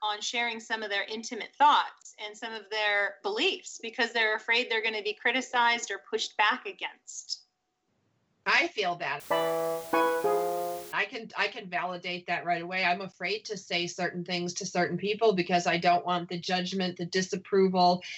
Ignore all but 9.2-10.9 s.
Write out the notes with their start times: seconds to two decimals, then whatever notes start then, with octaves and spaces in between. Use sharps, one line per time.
9.31 E3 D5 A5 B5
9.93 E4 B4 G#5 C#6
10.24 F3 G#4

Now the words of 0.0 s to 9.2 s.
on sharing some of their intimate thoughts and some of their beliefs because they're afraid they're going to be criticized or pushed back against. I feel that.